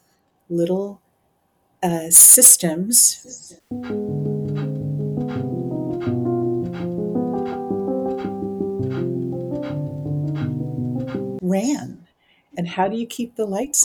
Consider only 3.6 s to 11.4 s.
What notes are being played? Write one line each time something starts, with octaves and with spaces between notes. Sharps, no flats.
B3
G#3
D3
G#3
D3
C4
D3
G#3
B3
C3
F3
D#4
F4
B2
F4
F4
F3
F3
G#3
B3
G4
G4
G3
C4
G4
G3
G3
G3
C3
F3
C4
C4
D4
D3
D3
D3
D#4
B2
B3
B2
C4
G3